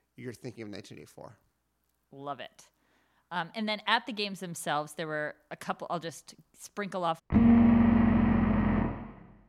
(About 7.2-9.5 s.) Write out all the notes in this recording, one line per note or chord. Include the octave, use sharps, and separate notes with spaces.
F1 G#2 A#3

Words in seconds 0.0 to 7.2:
you're thinking of 1984. Love it. Um, and then at the games themselves, there were a couple, I'll just sprinkle off